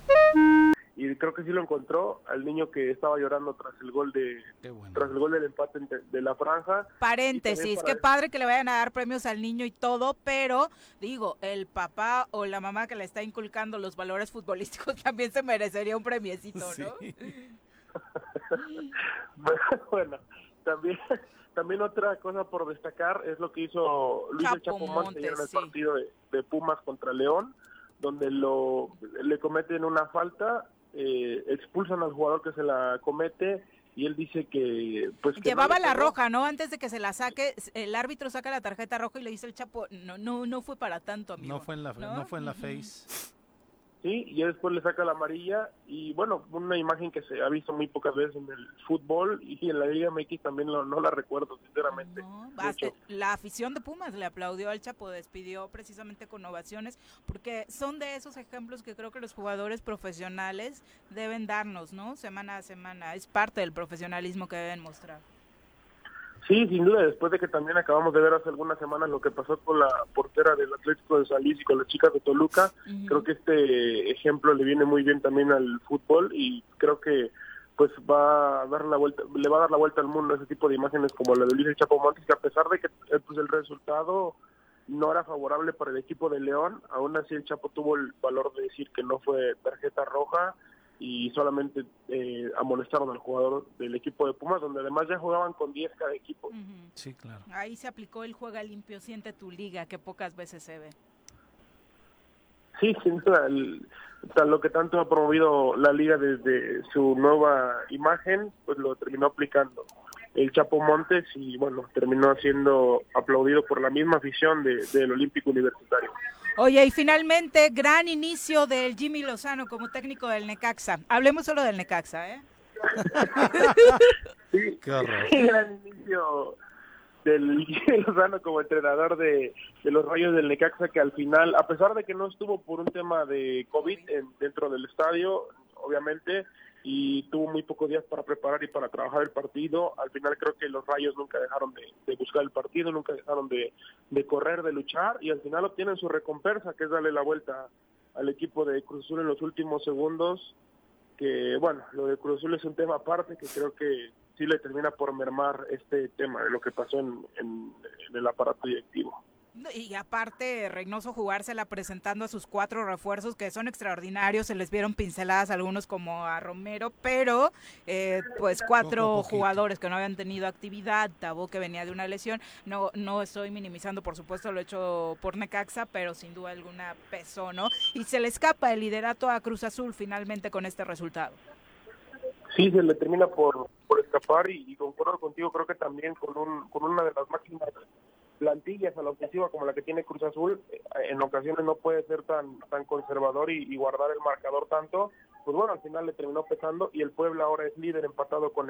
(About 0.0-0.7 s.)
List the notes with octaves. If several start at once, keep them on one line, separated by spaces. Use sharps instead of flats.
C#5
D#5
D#4